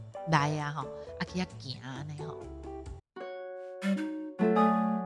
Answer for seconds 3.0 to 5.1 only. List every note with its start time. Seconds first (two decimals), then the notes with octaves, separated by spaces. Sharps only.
3.16 F#4 C#5
3.82 G3
3.97 D#4
4.39 F#3 A3 F4 A4
4.56 A3 D5 G#5 D#6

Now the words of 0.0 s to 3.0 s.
来呀哈，啊去遐行安尼吼，